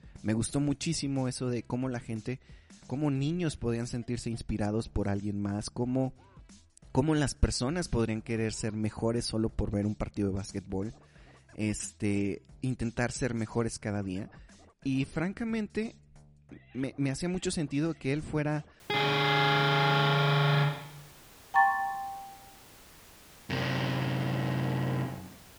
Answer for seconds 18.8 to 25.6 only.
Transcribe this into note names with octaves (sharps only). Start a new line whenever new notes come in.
D3 G#4
G5 A#5 C6 C#6 A6
F#2 C3